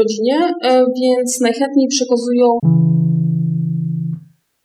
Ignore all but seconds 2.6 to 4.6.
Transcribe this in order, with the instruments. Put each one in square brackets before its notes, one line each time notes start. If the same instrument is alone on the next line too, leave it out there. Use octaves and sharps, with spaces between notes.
[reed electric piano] C#3 E3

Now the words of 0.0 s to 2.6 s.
rodzinie, e, więc najchętniej przekazują